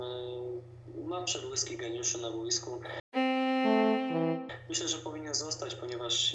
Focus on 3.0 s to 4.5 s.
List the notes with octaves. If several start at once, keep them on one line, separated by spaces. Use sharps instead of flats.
C4
A3
E3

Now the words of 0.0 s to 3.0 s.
e, ma przedłyski geniuszu na boisku.